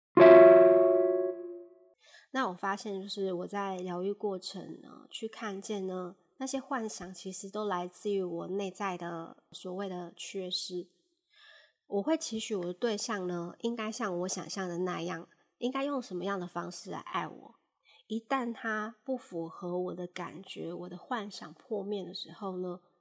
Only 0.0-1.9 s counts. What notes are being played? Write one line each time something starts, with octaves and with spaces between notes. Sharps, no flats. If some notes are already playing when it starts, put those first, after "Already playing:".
F4 F#4 C#5 E5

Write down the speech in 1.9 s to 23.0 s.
那我发现，就是我在疗愈过程呢，去看见呢。那些幻想其实都来自于我内在的所谓的缺失。我会期许我的对象呢，应该像我想象的那样，应该用什么样的方式来爱我。一旦他不符合我的感觉，我的幻想破灭的时候呢，